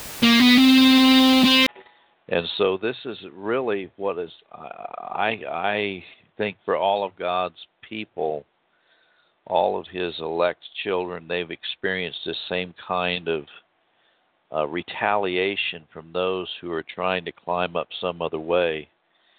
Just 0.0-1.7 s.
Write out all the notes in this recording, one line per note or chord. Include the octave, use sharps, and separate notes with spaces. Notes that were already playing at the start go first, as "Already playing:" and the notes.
A#3
B3
C4
C4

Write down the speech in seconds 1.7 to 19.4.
And so this is really what is I I think for all of God's people, all of His elect children, they've experienced this same kind of uh, retaliation from those who are trying to climb up some other way,